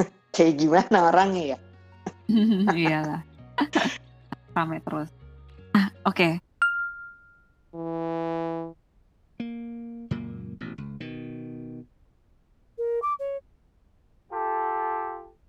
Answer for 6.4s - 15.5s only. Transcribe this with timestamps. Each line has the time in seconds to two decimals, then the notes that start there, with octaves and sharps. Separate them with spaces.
6.62 F6
7.75 E3
9.40 A#3
10.11 C#2 F#2 A#2 A#3
10.61 A1 B2
10.78 C#2
11.00 B2 D#3
12.78 A#4
13.02 D6
13.19 C#5
14.32 F4 G4 A4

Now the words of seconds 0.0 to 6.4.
kayak gimana orangnya ya. Iyalah. Rame terus. Ah oke. Okay.